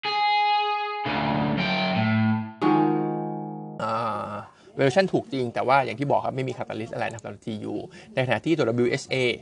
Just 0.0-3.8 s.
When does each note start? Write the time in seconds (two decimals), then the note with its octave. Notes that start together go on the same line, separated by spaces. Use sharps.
0.05 G#4
1.06 D2 C#3
1.58 F#2 G5
1.96 A2
2.62 D#3 F3 G#3 F#4